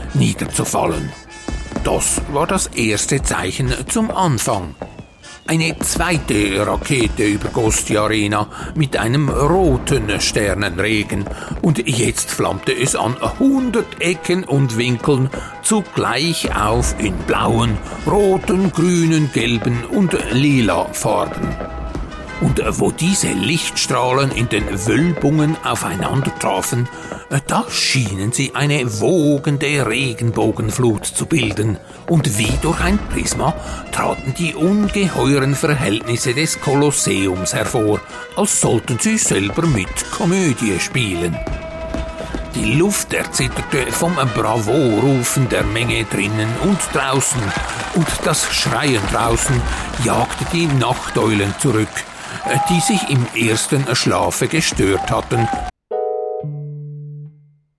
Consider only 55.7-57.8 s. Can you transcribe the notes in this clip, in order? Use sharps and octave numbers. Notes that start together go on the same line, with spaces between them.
G#4 A4 B4 D#5 F#5
D3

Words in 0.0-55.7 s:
niederzufallen. Das war das erste Zeichen zum Anfang. Eine zweite Rakete übergoss die Arena mit einem roten Sternenregen und jetzt flammte es an hundert Ecken und Winkeln zugleich auf in blauen, roten, grünen, gelben und lila Farben. Und wo diese Lichtstrahlen in den Wölbungen aufeinander trafen, da schienen sie eine wogende Regenbogenflut zu bilden, und wie durch ein Prisma traten die ungeheuren Verhältnisse des Kolosseums hervor, als sollten sie selber mit Komödie spielen. Die Luft erzitterte vom Bravo-Rufen der Menge drinnen und draußen, und das Schreien draußen jagte die Nachteulen zurück, die sich im ersten Schlafe gestört hatten,